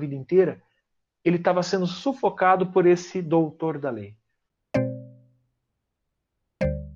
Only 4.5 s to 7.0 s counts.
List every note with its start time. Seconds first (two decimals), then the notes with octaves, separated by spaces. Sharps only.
4.74 B2 G#3 C4 C5 D5
6.61 D2 D3 G3 C5 D5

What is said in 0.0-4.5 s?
vida inteira, ele estava sendo sufocado por esse doutor da lei.